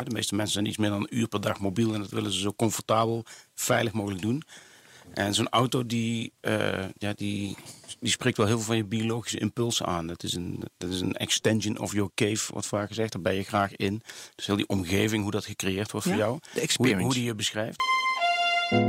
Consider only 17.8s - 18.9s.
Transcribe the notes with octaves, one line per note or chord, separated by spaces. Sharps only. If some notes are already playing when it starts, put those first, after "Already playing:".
Already playing: C6
F5
A2 G#3 B3 F4 B4